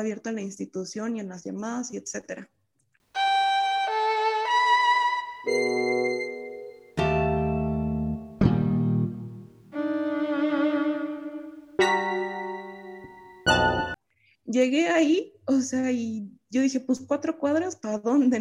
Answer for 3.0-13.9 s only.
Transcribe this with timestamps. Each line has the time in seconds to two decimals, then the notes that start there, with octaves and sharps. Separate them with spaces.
3.16 G5
3.90 A4
4.48 B5
5.46 B2 G#4 A#4 B4 C7
6.97 D#2 A3 G4 A5
8.41 A#2 D#3 G3
9.74 D4 D#4
11.79 G3 F#4 A#5 B6
13.46 B1 F2 D#5 A5 F#6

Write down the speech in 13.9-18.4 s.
Llegué ahí, o sea, y yo dije, pues cuatro cuadras, ¿para dónde,